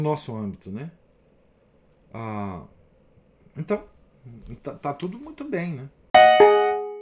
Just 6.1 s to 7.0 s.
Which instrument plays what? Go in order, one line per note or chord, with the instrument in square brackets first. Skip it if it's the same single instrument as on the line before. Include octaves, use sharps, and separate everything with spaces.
[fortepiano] D#5 F#5
[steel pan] G#4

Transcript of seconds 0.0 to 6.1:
nosso âmbito. Né? Ah, então, tá, tá, tudo muito bem. Né?